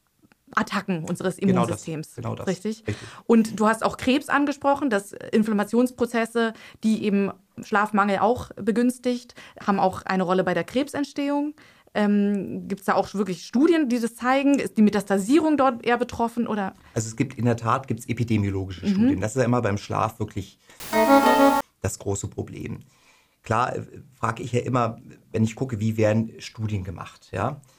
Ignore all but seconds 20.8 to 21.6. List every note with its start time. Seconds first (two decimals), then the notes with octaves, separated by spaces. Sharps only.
20.93 A3 D#4
21.08 C#4
21.23 B3 A4 D#5
21.38 C#4